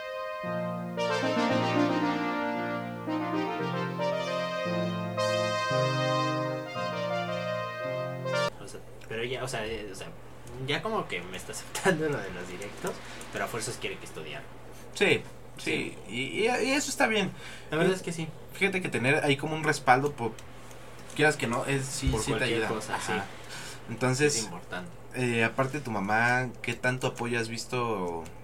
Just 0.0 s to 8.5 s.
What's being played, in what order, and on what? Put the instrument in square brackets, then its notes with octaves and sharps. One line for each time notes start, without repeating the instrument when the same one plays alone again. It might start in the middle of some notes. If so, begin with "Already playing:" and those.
Already playing: [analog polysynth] C5 D#5
A#2 F3
A#4 D5
A4 C5
C4 D#4
A#3 D4
A#2 F3 C4 D#4
D#4 G4
D4 F4
C4 D#4
A#3 D4
A#2 F3
C4 D#4
D4 F4
D#4 G4
F4 A4
C3 F3 G4 A#4
A4 C5
A#4 D5
D#5
D5
C5 D#5
A2 F3
C5 D#5
C3 D#3
F5
A#2 F3 C5 D#5
A#4 D5
D5 F5
C5 D#5
C3 F3
C5
A#4 D5